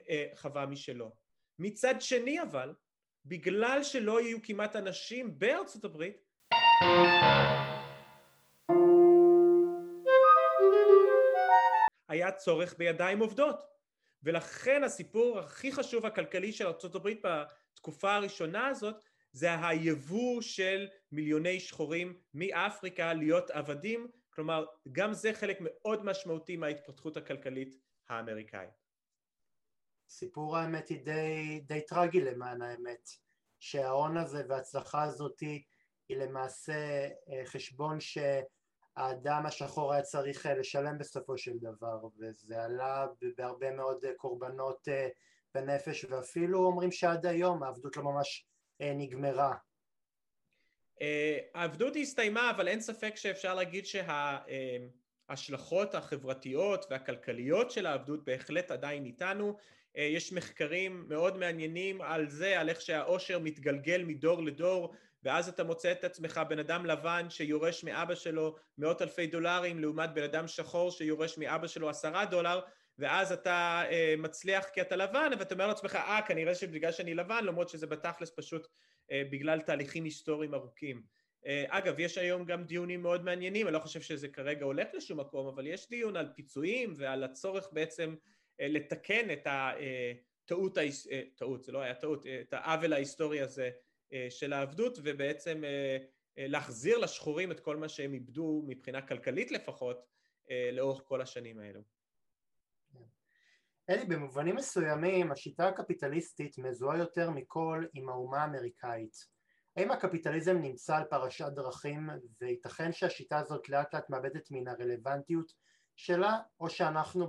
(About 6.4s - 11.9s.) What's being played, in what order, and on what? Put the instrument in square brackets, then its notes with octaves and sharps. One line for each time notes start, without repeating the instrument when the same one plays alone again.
[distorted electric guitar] A#5
F3
A5
C#2
[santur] F3 F4
[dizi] C5
D#6
E5
G4
G#4
G4
C5
F#5
A#5
A5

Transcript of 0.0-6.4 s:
אה, חווה משלו. מצד שני אבל בגלל שלא היו כמעט אנשים בארצות הברית,